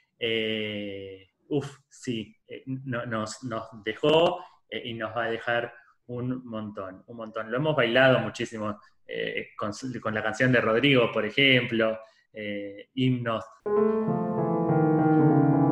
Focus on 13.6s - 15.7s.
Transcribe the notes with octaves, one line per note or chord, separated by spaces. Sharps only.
G#3
A3
F3
E3
D#3
D#3
D3
C#3
E3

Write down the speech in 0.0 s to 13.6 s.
Eh, uf, sí, eh, nos, dejó y nos va a dejar un montón, un montón. Lo hemos bailado muchísimo con, la canción de Rodrigo, por ejemplo, himnos